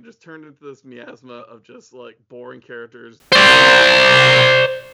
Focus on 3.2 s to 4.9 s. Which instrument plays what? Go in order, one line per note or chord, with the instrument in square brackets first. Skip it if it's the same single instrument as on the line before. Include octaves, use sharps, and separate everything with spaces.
[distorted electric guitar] C5 D5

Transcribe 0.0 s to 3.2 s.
and just turned into this miasma of just like boring characters